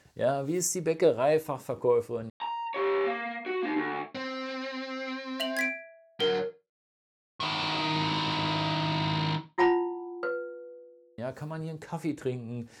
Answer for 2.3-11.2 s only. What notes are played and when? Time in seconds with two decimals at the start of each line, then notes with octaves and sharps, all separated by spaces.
2.42 A#5
2.74 G4 C#5
3.06 A#3
3.46 F#4
3.63 A#3 D#4
3.76 D2
4.15 C4
5.40 E5 F7 F#7
5.57 G#6 B6 D7
6.20 D3 F#3 A#4
7.40 D#3 E4
9.58 E4 F4 F#5 A5 B5
10.23 B4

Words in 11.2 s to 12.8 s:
Ja, kann man hier einen Kaffee trinken?